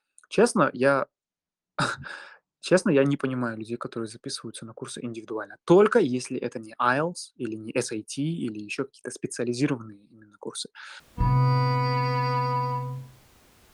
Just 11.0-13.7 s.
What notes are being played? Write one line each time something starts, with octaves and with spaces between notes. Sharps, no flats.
A2 C3 B3